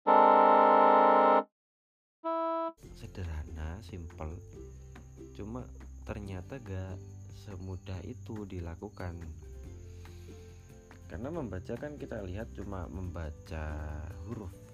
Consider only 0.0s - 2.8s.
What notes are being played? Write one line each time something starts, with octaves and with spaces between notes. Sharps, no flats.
G#3 C4 D4 A4 A#4
E4